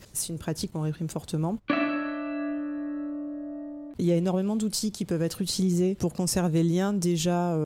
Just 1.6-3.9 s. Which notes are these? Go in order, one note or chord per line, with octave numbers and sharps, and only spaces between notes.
D4 C#5 D#5 E5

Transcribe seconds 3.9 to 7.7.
Il y a énormément d'outils qui peuvent être utilisés pour conserver le lien, déjà euh,